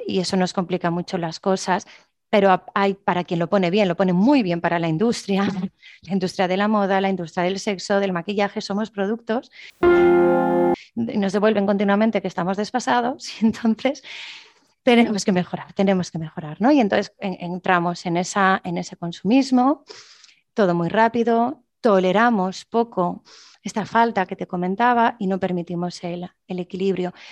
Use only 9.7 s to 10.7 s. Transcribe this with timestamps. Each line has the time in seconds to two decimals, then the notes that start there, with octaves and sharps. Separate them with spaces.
9.82 F3 G#3 C4 F4